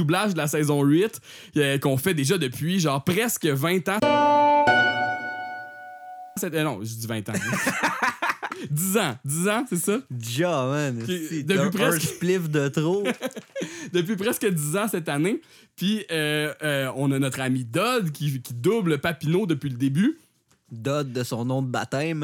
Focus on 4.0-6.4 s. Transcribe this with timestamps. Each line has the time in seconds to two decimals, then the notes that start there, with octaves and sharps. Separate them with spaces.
4.02 D4
4.67 F#5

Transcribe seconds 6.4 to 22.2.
Cette... non, je dis 20 ans. 10 ans. 10 ans, c'est ça? Déjà, man. C'est depuis un- presque- un spliff de trop. Depuis presque 10 ans cette année. Puis, euh, euh, on a notre ami Dodd qui, qui double Papineau depuis le début. Dodd de son nom de baptême.